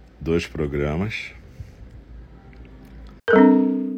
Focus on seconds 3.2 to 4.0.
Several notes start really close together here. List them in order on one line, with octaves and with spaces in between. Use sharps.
A#4 A4 G3 C4 D4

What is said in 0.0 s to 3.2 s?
dois programas.